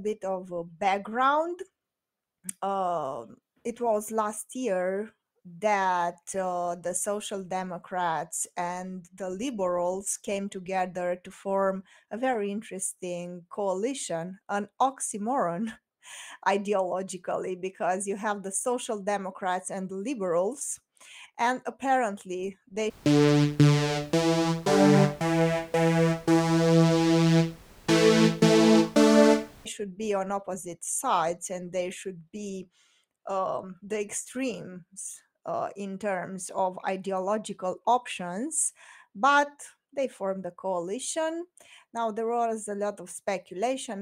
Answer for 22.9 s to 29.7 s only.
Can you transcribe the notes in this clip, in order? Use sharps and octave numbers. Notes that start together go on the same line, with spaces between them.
D3
D3
E3
D3 G3
E3
E3
E3
E3 A3
E3 A3
A3 D4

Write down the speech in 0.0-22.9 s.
bit of background. Uh, it was last year that uh, the Social Democrats and the Liberals came together to form a very interesting coalition, an oxymoron ideologically because you have the social democrats and the liberals and apparently they